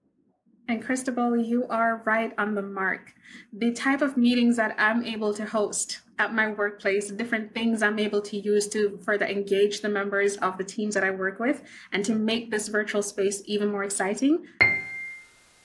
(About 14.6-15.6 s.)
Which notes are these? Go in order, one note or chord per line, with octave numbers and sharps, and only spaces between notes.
C7